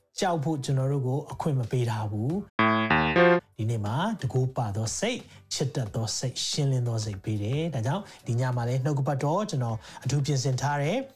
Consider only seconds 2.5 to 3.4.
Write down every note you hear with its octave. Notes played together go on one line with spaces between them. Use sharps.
A2
D#2
F3 F4 F#4 C5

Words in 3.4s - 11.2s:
ဒီနေ့မှာတကူပါသောစိတ်ချစ်တတ်သောစိတ်ရှင်းလင်းသောစိတ်ပေးတယ်ဒါကြောင့်ဒီညမှာလည်းနှုတ်ကပတ်တော်ကျွန်တော်အထူးပြင်ဆင်ထားတယ်